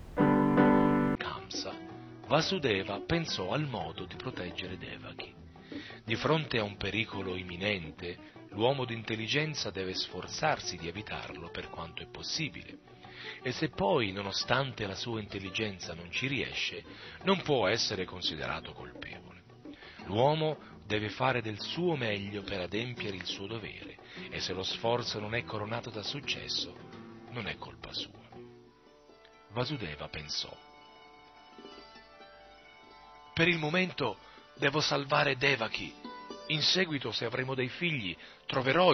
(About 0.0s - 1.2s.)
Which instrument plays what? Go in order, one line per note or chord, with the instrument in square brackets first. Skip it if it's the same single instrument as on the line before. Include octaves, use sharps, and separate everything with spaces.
[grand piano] D3 G3 B3 D4
D3 G3 B3 D4